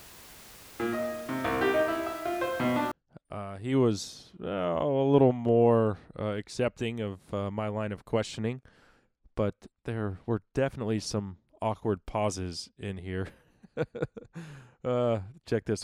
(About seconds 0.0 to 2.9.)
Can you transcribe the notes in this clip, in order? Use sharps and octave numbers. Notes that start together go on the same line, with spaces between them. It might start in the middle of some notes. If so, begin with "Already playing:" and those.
A#2
D#5
C3
C2
G4
D#4
E4
E5
F4
C5
B2
D4